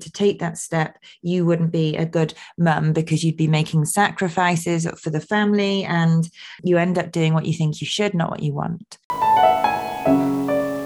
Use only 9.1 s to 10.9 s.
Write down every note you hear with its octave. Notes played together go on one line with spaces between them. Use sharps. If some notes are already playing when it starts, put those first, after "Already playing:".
Already playing: B5
A5
F#5
E5
G#5
C#3 F#3 C#4 E5
D5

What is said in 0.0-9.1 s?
to take that step, you wouldn't be a good mum because you'd be making sacrifices for the family and you end up doing what you think you should, not what you want